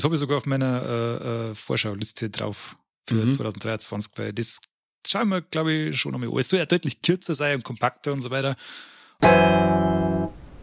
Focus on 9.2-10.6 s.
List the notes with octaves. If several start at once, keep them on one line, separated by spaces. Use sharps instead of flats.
F#2 E3 C5 G#5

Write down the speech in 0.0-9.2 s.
Das habe ich sogar auf meiner äh, äh, Vorschauliste drauf für mhm. 2023, weil das schauen wir, glaube ich, schon einmal an. Es soll ja deutlich kürzer sein und kompakter und so weiter.